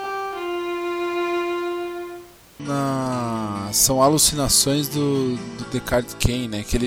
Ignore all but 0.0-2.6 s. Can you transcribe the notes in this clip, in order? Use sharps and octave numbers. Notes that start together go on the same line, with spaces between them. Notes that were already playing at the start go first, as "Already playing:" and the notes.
Already playing: G4
F4